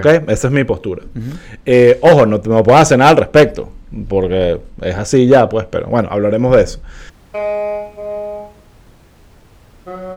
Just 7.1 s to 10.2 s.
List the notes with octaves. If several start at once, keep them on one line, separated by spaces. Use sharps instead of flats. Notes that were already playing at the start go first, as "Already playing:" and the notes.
G#3
G#3
F#3